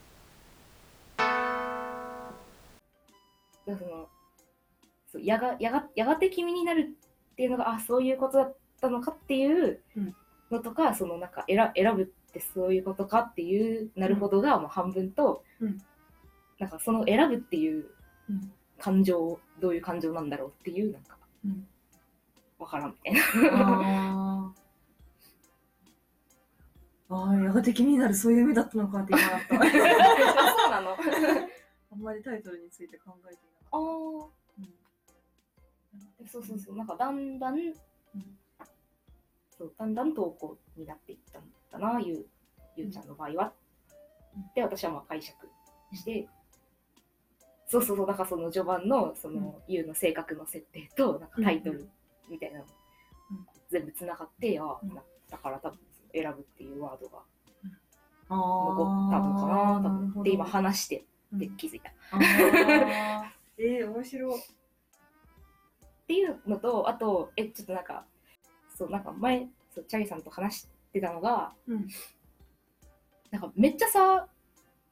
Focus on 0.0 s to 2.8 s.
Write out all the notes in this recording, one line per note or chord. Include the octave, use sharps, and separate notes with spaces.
A3 B3 A4